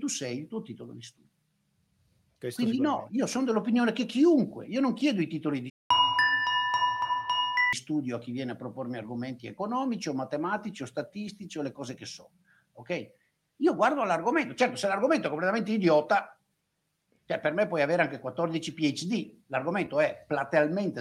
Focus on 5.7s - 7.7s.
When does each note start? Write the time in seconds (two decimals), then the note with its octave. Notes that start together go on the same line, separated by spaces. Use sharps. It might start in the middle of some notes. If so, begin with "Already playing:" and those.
5.90 B5
6.19 A6
6.47 B5
6.74 B5
7.02 B5
7.30 B5
7.57 B6